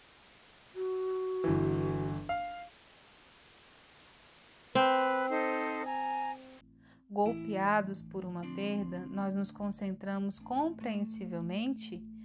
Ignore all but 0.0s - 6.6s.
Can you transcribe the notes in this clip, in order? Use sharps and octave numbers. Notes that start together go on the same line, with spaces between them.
F#4
G1 E3
F5
C4 B4
D#4 A4 C5
G#5 A#5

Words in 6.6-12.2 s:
Golpeados por uma perda, nós nos concentramos compreensivelmente